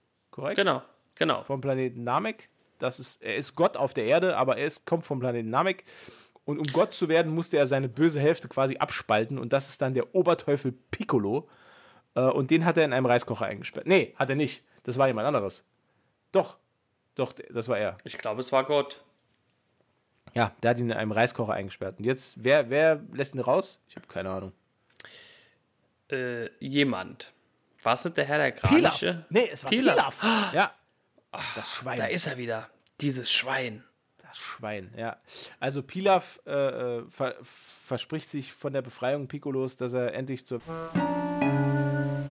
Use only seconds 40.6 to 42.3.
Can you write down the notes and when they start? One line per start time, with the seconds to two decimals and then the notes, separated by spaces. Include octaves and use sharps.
40.67 E3
40.95 F3 C#4 D4 A#5
41.41 C#3 C#4 E5 G#5